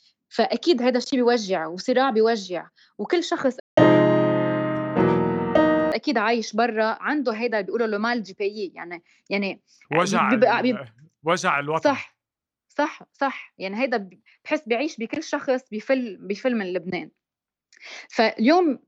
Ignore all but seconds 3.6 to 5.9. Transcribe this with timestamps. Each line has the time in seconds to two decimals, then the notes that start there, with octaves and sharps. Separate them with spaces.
3.77 C3 F3 G#3 D#4
4.96 E2 B2 F#3 A#3
5.55 D#4